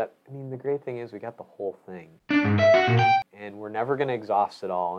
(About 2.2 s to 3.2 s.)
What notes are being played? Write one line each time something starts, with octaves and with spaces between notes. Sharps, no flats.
D4
G#2
E5
F#4
A#2
G5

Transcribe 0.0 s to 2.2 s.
That I mean the great thing is we got the whole thing.